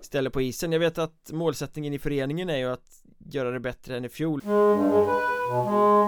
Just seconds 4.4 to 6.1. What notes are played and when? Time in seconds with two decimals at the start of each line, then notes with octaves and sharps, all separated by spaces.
4.44 G#3
4.71 G2
4.87 G#3
5.07 B4
5.45 B2
5.64 G#3